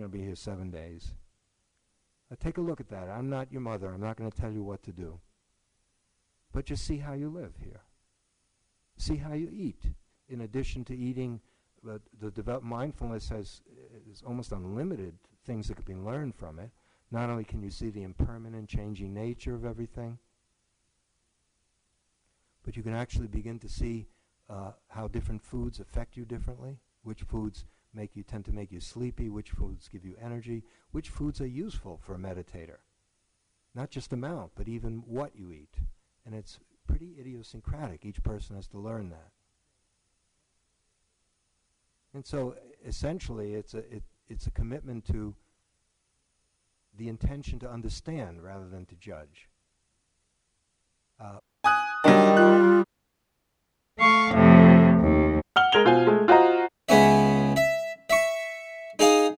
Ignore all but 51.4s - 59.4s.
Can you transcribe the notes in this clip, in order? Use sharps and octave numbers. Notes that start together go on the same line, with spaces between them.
G#5 D#6 F#6
D#3 F#3 G3 D4
F4 F#6
A3 F5 C#6
F2 A2 C3 F3
D#2
F#5 F6 G7
G#3 A#4 G#6 F7 G7
B2 F4 C5 G#5
G#3 A3
F4 F#4 C5 D#5 A#5
C#2 B3 C#4 E5
E5
E5 C#6
D#4 G#4 F5 D#6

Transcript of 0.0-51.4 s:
going to be here seven days. Now take a look at that. I'm not your mother. I'm not going to tell you what to do. But just see how you live here. See how you eat. In addition to eating, the develop mindfulness has is almost unlimited things that can be learned from it. Not only can you see the impermanent, changing nature of everything, but you can actually begin to see uh, how different foods affect you differently, which foods make you tend to make you sleepy, which foods give you energy, which foods are useful for a meditator. Not just amount, but even what you eat. And it's pretty idiosyncratic. Each person has to learn that. And so essentially it's a it, it's a commitment to the intention to understand rather than to judge. Uh,